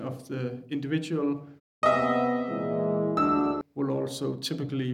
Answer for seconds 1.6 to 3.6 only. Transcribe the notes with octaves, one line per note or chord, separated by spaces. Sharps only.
C3 B3 D#5 E5
A#2 E3 G#3
D2 D4 E6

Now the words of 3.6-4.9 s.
will also typically